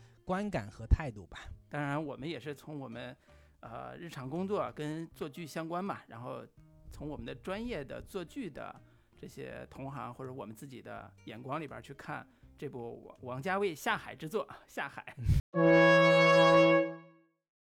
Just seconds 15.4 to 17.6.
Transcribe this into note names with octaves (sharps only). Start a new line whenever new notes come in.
E3 C#5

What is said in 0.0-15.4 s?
观感和态度吧。当然，我们也是从我们呃日常工作跟做剧相关嘛，然后从我们的专业的做剧的这些同行或者我们自己的眼光里边去看这部王王家卫下海之作， 下海